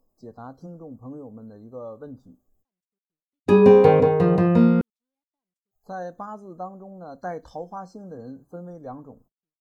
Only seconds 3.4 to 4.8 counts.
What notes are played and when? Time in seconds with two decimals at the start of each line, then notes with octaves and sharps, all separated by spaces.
3.48 G3 G#4
3.66 C4
3.84 D#3
4.02 D#3
4.20 F3
4.38 F3
4.55 A#3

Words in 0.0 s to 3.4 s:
解答听众朋友们的一个问题。